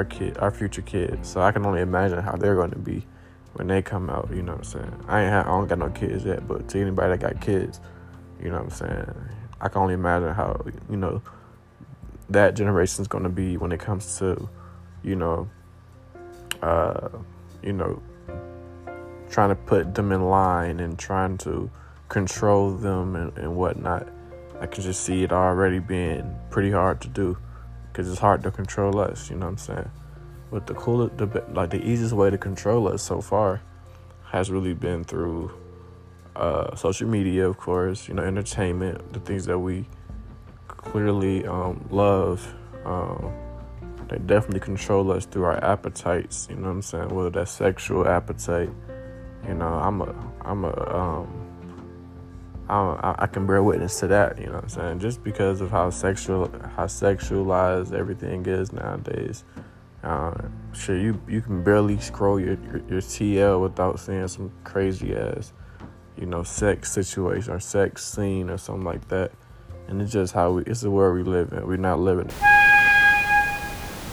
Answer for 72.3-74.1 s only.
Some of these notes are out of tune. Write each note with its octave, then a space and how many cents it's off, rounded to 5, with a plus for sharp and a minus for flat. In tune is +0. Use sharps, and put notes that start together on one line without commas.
G#5 -20